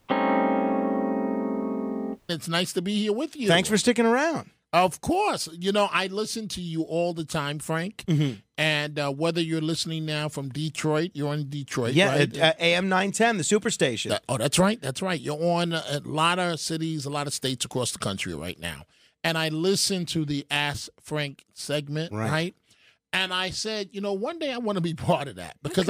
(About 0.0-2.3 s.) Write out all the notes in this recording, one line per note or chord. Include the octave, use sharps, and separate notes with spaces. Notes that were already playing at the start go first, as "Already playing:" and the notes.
G3 A3 C4 C#4 D#4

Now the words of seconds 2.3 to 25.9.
It's nice to be here with you. Thanks for sticking around. Of course. You know, I listen to you all the time, Frank. Mm-hmm. And uh, whether you're listening now from Detroit, you're in Detroit, Yeah, right? at, uh, AM 910, the superstation. That- oh, that's right. That's right. You're on a lot of cities, a lot of states across the country right now. And I listened to the Ask Frank segment, Right. right? And I said, you know, one day I want to be part of that because